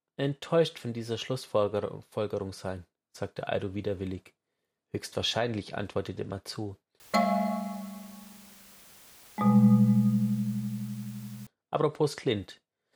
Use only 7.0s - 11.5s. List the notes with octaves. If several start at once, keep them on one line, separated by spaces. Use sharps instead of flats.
G3 A3 E5 F5 G#5 C#6
B2 G3 G#3